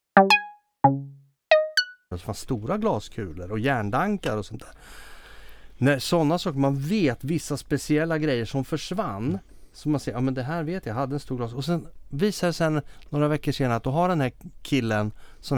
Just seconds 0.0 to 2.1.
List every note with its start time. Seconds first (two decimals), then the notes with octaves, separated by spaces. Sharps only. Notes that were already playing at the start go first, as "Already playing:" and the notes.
0.17 G3
0.30 G#5
0.84 C#3
1.51 D#5
1.77 F#6